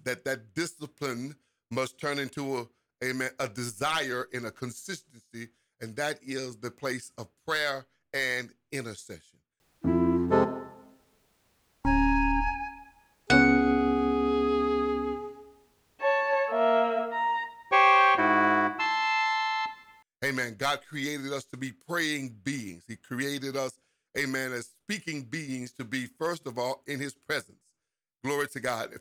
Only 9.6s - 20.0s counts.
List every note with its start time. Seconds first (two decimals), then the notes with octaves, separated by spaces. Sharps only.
9.84 F2 E4 F4
10.31 C3 G#3 C4 A4
11.85 D1 C#4 G#5 A#5
13.30 C#2 B3 C#4 G#4 F#5
16.01 C#5 A5
16.50 A#3 E5
17.13 A#5
17.72 G4 C5 C#5 G5 C#6
18.18 G#2 E4 F#4
18.79 A5 C6 E6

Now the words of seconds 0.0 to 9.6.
That that discipline must turn into a amen, a desire and a consistency, and that is the place of prayer and intercession.